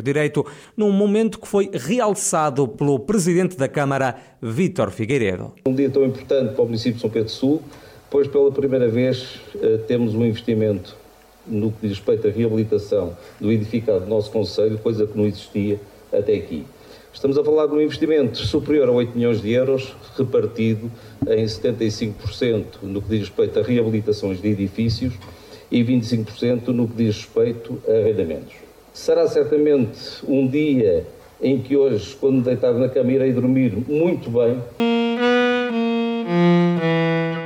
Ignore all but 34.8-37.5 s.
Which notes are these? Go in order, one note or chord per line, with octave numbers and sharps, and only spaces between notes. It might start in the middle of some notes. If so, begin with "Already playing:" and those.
Already playing: A#3
B3
A#3
F3
E3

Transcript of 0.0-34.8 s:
Direito, num momento que foi realçado pelo Presidente da Câmara, Vítor Figueiredo. Um dia tão importante para o município de São Pedro do Sul, pois pela primeira vez eh, temos um investimento no que diz respeito à reabilitação do edificado do nosso Conselho, coisa que não existia até aqui. Estamos a falar de um investimento superior a 8 milhões de euros, repartido em 75% no que diz respeito a reabilitações de edifícios e 25% no que diz respeito a arrendamentos. Será certamente um dia em que hoje, quando deitado na cama, irei dormir muito bem,